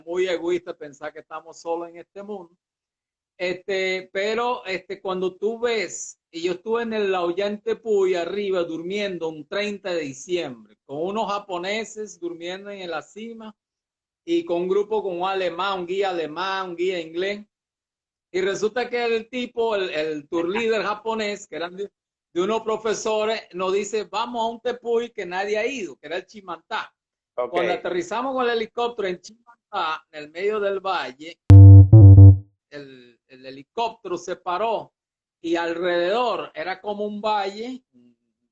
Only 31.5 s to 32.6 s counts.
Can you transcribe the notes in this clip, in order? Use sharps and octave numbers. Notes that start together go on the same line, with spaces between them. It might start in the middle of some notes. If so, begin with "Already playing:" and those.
Already playing: G2
A2
G2
G2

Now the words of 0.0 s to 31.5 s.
muy egoísta pensar que estamos solos en este mundo. Este, pero este, cuando tú ves, y yo estuve en el Laullante Puy arriba durmiendo un 30 de diciembre, con unos japoneses durmiendo en la cima, y con un grupo con un alemán, un guía alemán, un guía inglés, y resulta que el tipo, el, el tour leader japonés, que eran de, unos profesores, nos dice, vamos a un tepuy que nadie ha ido, que era el Chimantá. Cuando aterrizamos con el helicóptero en Chimantá, en el medio del valle,